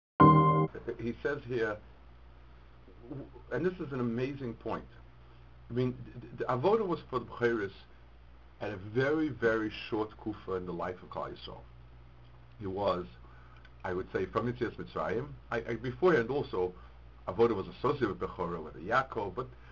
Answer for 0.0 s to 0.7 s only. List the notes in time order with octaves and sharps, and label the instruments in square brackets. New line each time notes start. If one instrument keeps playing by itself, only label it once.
[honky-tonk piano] D#2 D#3 G3 C6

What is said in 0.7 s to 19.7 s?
he says here and this is an amazing point I mean, the, Avodah was for the B'cheres at a very, very short kufa in the life of Klal Yisrael. It was, I would say, from Yitzias Mitzrayim. I, I, beforehand also, Avodah was associated with Bechorah, with Yaakov, but